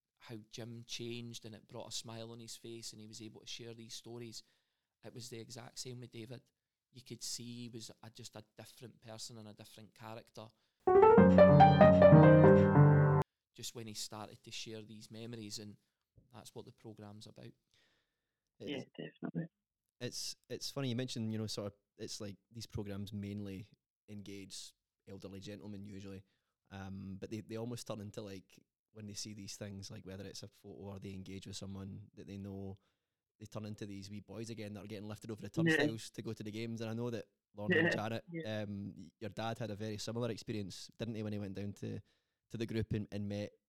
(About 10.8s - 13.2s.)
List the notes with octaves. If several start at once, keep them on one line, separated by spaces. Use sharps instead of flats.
F#4
G4
A4
A#4
F#2 C5
D5
D3
G5
F#2 D#5
D5
D#3
C5
G2 C5
D3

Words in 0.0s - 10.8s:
how Jim changed and it brought a smile on his face and he was able to share these stories. It was the exact same with David. You could see he was a, just a different person and a different character